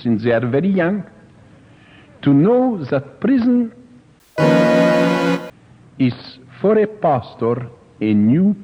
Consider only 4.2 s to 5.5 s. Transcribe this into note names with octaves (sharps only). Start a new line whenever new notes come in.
D#3 F3 A#3 C#4 B4 D#5